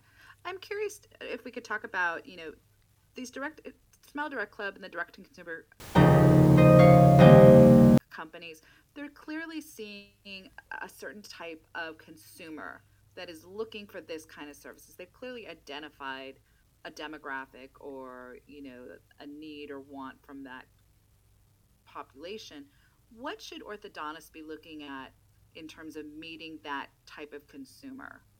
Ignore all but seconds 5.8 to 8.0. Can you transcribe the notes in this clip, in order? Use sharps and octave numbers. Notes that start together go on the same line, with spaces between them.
F1 D#2 C#3 G5 A#5
C5 D#5
C#5 F5
C2 C3 D#3 A#3 D#5 G5